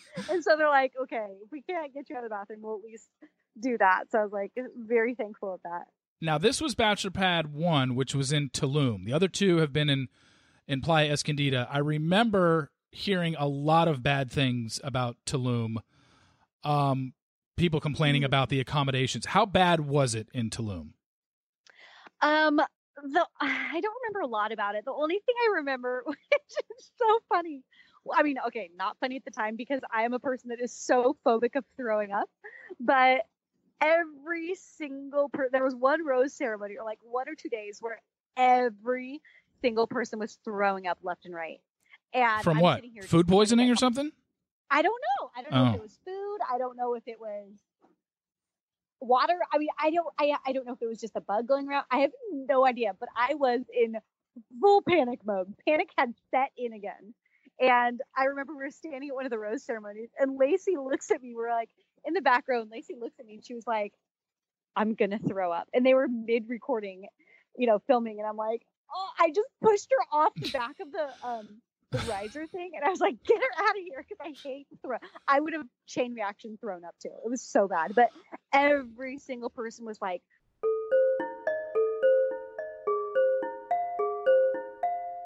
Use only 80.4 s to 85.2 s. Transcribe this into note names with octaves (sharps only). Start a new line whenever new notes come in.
A4
C5
E4
D#5
A4
C5
E4
D#5
G#4
C5
E4
F5
G#4
C5
E4
F5